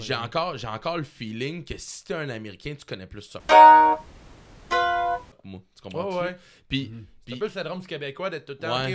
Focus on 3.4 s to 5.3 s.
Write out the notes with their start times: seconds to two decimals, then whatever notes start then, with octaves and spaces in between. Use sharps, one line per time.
3.49 D#4 A#4 C#5 F#5
4.71 F4 B4 F5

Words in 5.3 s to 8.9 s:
que moi. Tu comprends? Ouais, ouais. Puis, C'est puis- un peu le syndrome du Québécois d'être tout le temps, Ouais.